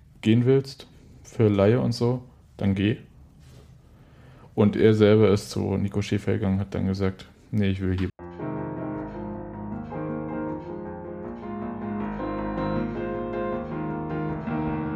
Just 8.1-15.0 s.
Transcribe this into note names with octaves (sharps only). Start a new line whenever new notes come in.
F2
C3 D#3 G#3
F2
C3 D#3 G#3
G#1
G#2 F3
G#1
G#2 F3
D#2
D#3 A#3 G#4 C5
D#2
D#3 A#3 G#4 C5
F2
F3 G#3
F2
F3 G#3
A#1
G#2 G#3 F4
A#1
G#2 G#3 F4
G#1
G#2 D#3 C4 F4
G#1
G#2 D#3 C4 F4
A#2
G#3 F4 C5
A#2
G#3 F4 C5
D#2
D#3 G#3 F4
D#2
D#3 G#3 F4
F1
D#2 D#3
F1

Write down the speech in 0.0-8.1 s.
gehen willst, für Laie und so, dann geh. Und er selber ist zu Nico Schäfer gegangen, hat dann gesagt, nee, ich will hier